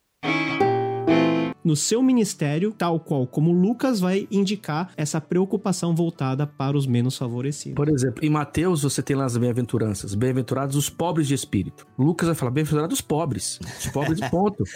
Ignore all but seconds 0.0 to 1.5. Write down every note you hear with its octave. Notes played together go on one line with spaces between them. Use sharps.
D#3 C#4 E4
A#2 G4
E3 A3 C4 F4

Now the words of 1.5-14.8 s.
no seu ministério, tal qual como Lucas vai indicar essa preocupação voltada para os menos favorecidos. Por exemplo, em Mateus você tem lá as bem-aventuranças, bem-aventurados os pobres de espírito. Lucas vai falar bem-aventurados os pobres, os pobres de ponto.